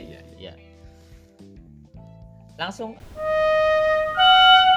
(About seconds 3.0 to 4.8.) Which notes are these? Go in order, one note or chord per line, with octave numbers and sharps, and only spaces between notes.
D#5
F#5 F6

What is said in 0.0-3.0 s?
iya. Iya. Langsung